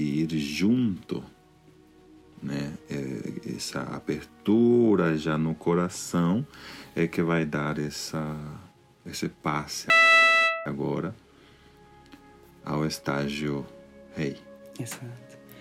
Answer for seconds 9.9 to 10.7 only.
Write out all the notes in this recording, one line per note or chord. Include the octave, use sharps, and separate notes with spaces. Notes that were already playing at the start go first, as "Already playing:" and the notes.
Already playing: E5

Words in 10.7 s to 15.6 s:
agora ao estágio rei. Exato.